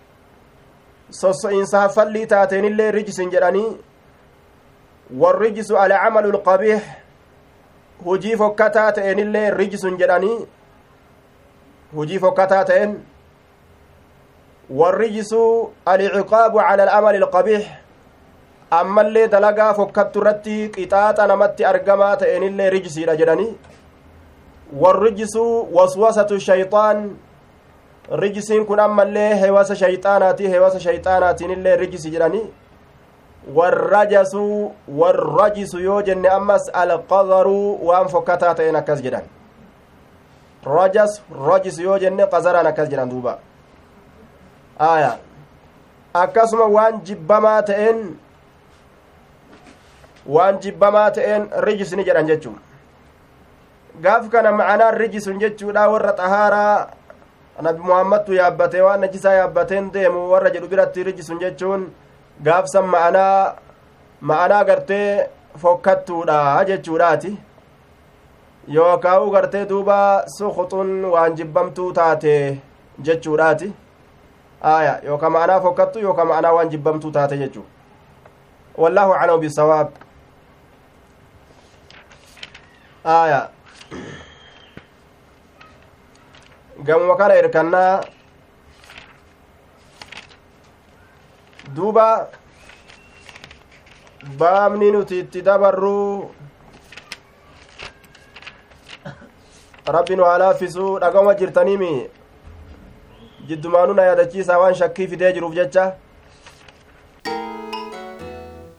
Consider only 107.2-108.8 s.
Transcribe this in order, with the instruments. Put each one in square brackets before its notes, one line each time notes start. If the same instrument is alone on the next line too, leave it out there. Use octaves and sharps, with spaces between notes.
[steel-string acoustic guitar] A3 [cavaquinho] E4 A#4 [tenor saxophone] G#4 [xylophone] G5 A#6
[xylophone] A5 B5
[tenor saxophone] F#3 [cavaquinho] E5 F#5
[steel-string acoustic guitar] E2 F#4 [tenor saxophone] E3